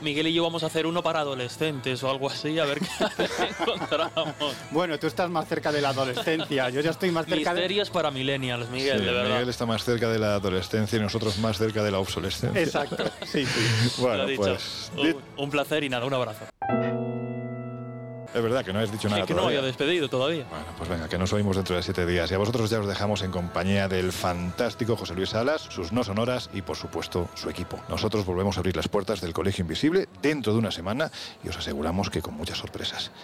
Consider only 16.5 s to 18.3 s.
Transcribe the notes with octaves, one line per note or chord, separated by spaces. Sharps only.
G5
B2 A#3 E5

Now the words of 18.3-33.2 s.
es verdad que no has dicho nada que no todavía. Despedido todavía. Bueno, pues venga, que nos oímos dentro de siete días. Y a vosotros ya os dejamos en compañía del fantástico José Luis Salas, sus no sonoras y, por supuesto, su equipo. Nosotros volvemos a abrir las puertas del Colegio Invisible dentro de una semana y os aseguramos que con muchas sorpresas.